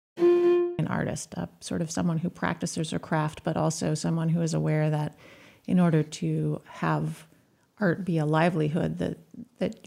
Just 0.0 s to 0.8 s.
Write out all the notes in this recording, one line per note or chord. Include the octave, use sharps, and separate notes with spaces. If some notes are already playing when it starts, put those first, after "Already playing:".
F4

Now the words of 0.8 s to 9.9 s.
an artist, uh, sort of someone who practices her craft, but also someone who is aware that in order to have art be a livelihood, that that